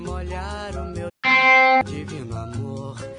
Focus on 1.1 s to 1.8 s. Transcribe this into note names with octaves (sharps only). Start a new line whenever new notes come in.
C4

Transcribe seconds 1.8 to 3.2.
divino amor,